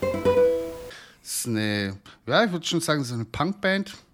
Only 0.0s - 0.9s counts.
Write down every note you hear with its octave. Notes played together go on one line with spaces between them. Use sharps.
C5
E4
B4
E4